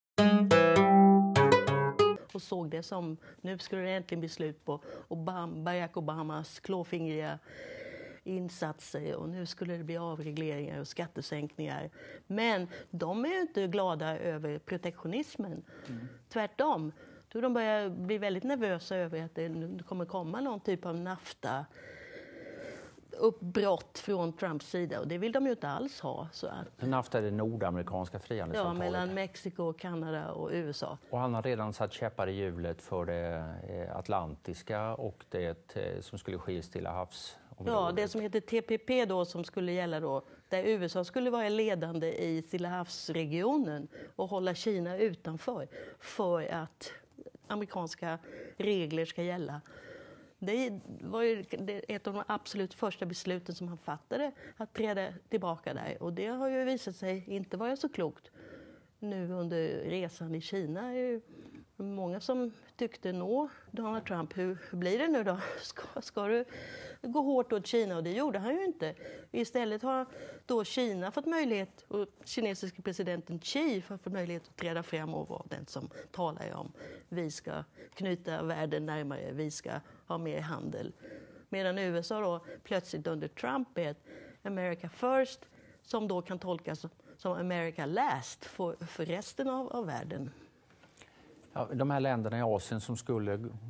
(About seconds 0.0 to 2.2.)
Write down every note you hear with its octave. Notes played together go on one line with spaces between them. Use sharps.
G#3
E3
G3
C#3
B4
C#3
G#4